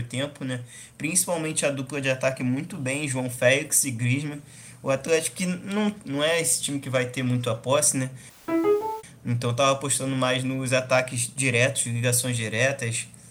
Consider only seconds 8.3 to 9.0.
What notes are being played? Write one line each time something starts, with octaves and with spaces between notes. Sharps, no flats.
E4
G#4
A4